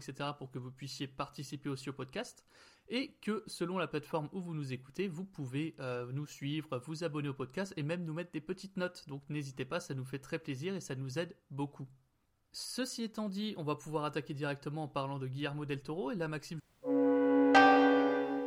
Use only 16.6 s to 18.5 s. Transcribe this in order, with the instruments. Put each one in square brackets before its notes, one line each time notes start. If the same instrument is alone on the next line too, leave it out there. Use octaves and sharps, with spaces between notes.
[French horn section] C#3 B4 [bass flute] C#4
[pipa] D3 G4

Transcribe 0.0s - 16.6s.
etc. pour que vous puissiez participer aussi au podcast. Et que selon la plateforme où vous nous écoutez, vous pouvez euh, nous suivre, vous abonner au podcast et même nous mettre des petites notes. Donc n'hésitez pas, ça nous fait très plaisir et ça nous aide beaucoup. Ceci étant dit, on va pouvoir attaquer directement en parlant de Guillermo del Toro. Et là, Maxime,